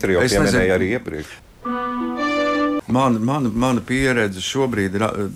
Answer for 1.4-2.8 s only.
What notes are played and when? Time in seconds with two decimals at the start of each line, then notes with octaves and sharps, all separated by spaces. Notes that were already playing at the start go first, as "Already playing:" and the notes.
1.65 B3 D6
1.83 D6
2.01 E4
2.19 D4 D5
2.37 B4
2.55 D4